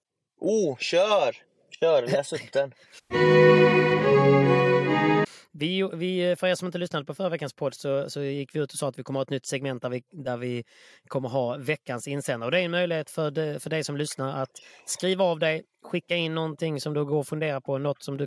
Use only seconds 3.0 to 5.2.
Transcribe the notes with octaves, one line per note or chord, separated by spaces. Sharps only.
D#3 G#3 B3 F#4 B4
C#3 F#3 B3 G#4 C#5
F#4 B4
D#3 G#3 B3 D#4 G#4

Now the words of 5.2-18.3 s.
Vi, vi, för er som inte lyssnade på förra veckans podd så, så gick vi ut och sa att vi kommer ha ett nytt segment där vi, där vi kommer ha veckans insändare. Och det är en möjlighet för, de, för dig som lyssnar att skriva av dig, skicka in någonting som du går och funderar på, något som du